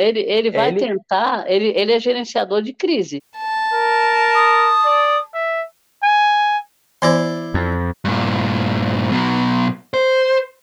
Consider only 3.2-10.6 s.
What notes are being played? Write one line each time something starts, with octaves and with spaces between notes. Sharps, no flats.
A5
A#4
D#6
D5
E5
G#5
E3 B3 E4 C5 D5 C6
F2
G2 A#2
B2 F#3
C5